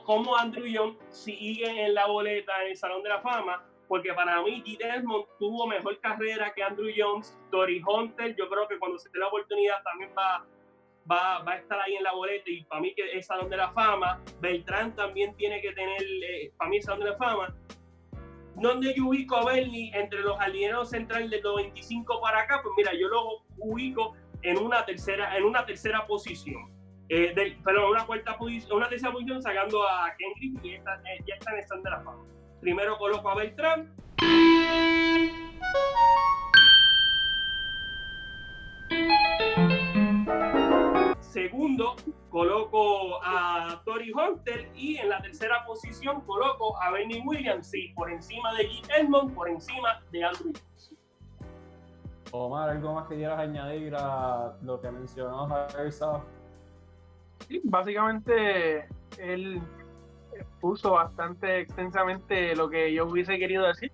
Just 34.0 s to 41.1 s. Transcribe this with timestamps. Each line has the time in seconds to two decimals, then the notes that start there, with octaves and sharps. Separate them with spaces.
34.20 E4 C6
35.62 F#5
35.74 C#5
35.96 A#5
36.17 C#6
36.54 G6 G7
38.91 E4
39.10 G#5
39.25 E5
39.40 A4
39.57 F3
39.70 C5
39.95 G#3
40.27 E4 A4 D#5 F#5
40.40 E5 G#5
40.53 C#4 E4 G4 A4 A#4 A#5
40.70 D#4 F4 G#4 B4 C5 D#5
40.95 F#4 G4 F#5 G#5 C#6 D#6